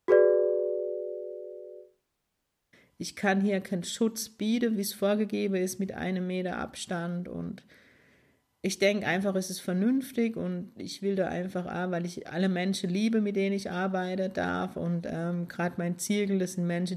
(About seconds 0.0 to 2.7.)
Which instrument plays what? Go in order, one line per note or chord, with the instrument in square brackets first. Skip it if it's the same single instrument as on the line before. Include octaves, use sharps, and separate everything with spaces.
[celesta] F#4 G#4 B4 D5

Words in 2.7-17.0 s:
ich kann hier keinen Schutz bieten, wie es vorgegeben ist, mit einem Meter Abstand und ich denke einfach, es ist vernünftig und ich will da einfach, auch, weil ich alle Menschen liebe, mit denen ich arbeiten darf und ähm, gerade mein Ziegel, das sind Menschen,